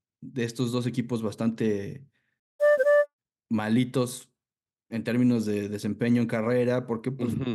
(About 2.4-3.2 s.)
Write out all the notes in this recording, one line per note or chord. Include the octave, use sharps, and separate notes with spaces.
D5
C5
D5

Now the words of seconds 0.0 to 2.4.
de estos dos equipos bastante